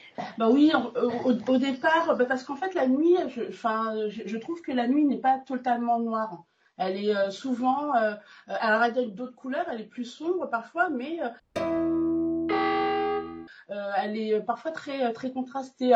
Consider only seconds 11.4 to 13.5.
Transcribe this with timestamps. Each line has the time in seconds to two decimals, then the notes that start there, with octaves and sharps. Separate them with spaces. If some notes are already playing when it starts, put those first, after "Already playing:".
11.56 E2 E4 D#5
12.50 G#4 G5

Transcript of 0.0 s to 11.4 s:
Bah oui, au, départ, bah parce qu'en fait la nuit, je, je, trouve que la nuit n'est pas totalement noire. Elle est euh, souvent, euh, elle a d'autres couleurs, elle est plus sombre parfois, mais